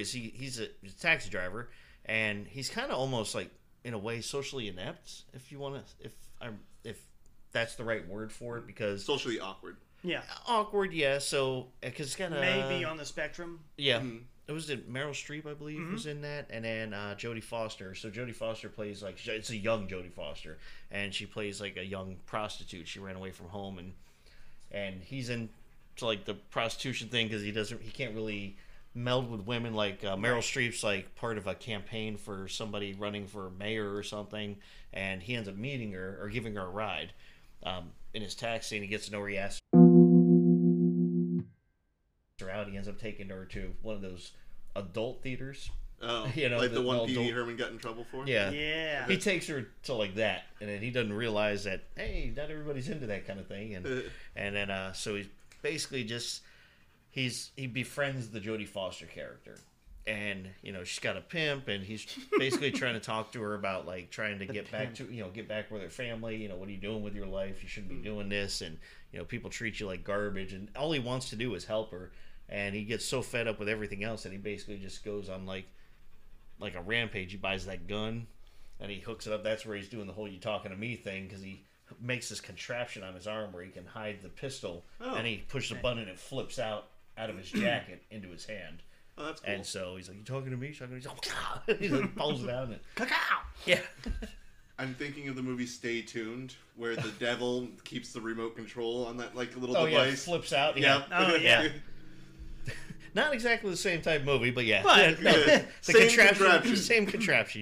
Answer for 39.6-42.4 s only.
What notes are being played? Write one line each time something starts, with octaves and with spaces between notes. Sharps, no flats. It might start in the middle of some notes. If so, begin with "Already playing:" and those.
F3 B3 F4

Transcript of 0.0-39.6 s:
is he he's a, a taxi driver, and he's kind of almost like in a way socially inept, if you want to, if I'm if that's the right word for it, because Socially awkward. Yeah. awkward, yeah. So because it's kind of Maybe on the spectrum. yeah. Mhm. It was it Meryl Streep, I believe, was in that, and then uh, Jodie Foster. So Jodie Foster plays like it's a young Jodie Foster, and she plays like a young prostitute. She ran away from home, and and he's in to like the prostitution thing because he doesn't he can't really meld with women. Like uh, Meryl Streep's like part of a campaign for somebody running for mayor or something, and he ends up meeting her or giving her a ride um, in his taxi, and he gets to know her. He asks